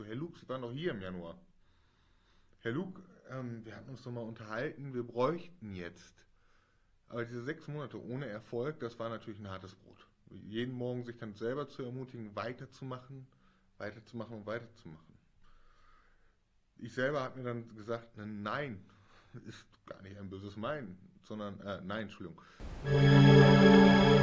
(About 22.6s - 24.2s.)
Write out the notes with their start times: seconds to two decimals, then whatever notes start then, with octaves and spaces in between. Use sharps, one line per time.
22.82 C#3 G3 A4 G#6